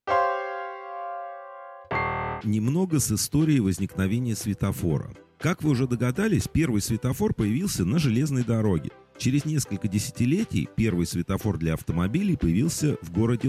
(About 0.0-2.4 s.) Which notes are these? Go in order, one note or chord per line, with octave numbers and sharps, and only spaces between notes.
G4 C5 C#5 F5 C6
D#1 C#6 C7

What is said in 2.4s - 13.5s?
немного с истории возникновения светофора. Как вы уже догадались, первый светофор появился на железной дороге. Через несколько десятилетий первый светофор для автомобилей появился в городе